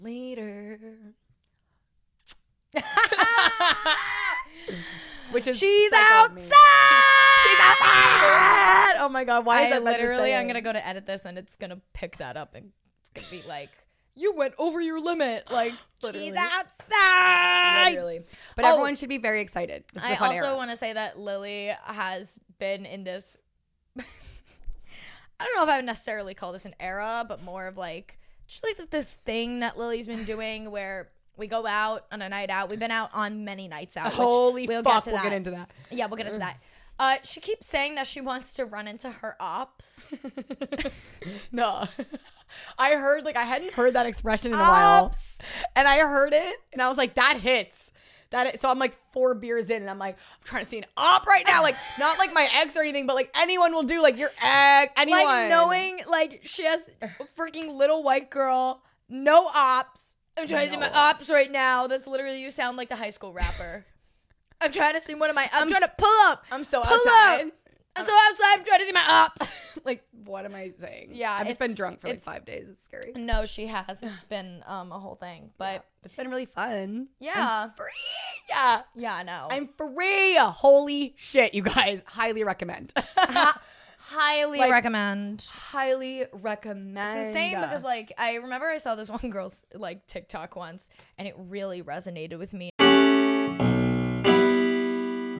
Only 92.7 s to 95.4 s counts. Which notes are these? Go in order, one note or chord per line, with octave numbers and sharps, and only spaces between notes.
A3 C#4 G4 F#5
B1
G3 B3 E4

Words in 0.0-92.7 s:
later. Which is she's psycho of me. outside. She's outside. Oh my god, why is that literally, I'm gonna go to edit this and it's gonna pick that up and it's gonna be like, you went over your limit. Like, Literally. she's outside. literally. But Oh. everyone should be very excited. This is a I also want to say that Lily has been in this. I don't know if I would necessarily call this an era, but more of like just like this thing that Lily's been doing where we go out on a night out. We've been out on many nights out. Holy we'll fuck, get we'll that. get into that. Yeah, we'll get into mm. that. Uh, she keeps saying that she wants to run into her ops. No. I heard like I hadn't heard that expression in a while. Ops. And I heard it and I was like, that hits. That so I'm like four beers in and I'm like, I'm trying to see an op right now. Like not like my ex or anything, but like anyone will do, like your ex, anyone. Like knowing, like she has a freaking little white girl, no ops. I'm trying to see my ops right now. That's literally you sound like the high school rapper. I'm trying to see one of my. I'm, I'm trying s- to pull up. I'm so Pull outside. up. I'm so outside. I'm trying to see my ops. like, what am I saying? Yeah, I've just been it's- drunk for like it's- five days. It's scary. no, she has. It's been um a whole thing, but It's been really fun. yeah, Free. Yeah. yeah, I know. I'm free. Holy shit, you guys. Highly recommend. highly Like- recommend. Highly recommend. It's insane because like I remember I saw this one girl's like TikTok once and it really resonated with me